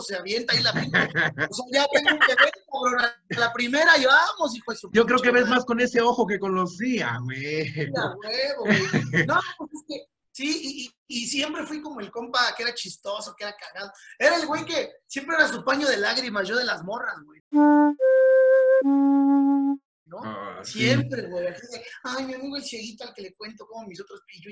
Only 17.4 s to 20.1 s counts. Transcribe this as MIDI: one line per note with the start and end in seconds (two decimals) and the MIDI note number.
17.53 17.89 62
18.00 18.80 72
18.83 19.71 61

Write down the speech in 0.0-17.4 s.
se avienta ahí la pinta. O sea, ya tengo un bebé, cabrón. La primera, y vamos, hijo de su Yo creo que ves madre. más con ese ojo que con los días, güey. A huevo, güey. No, pues es que sí, y, y- siempre fui como el compa que era chistoso, que era cagado. Era el güey que siempre era su paño de lágrimas, yo de las morras, güey,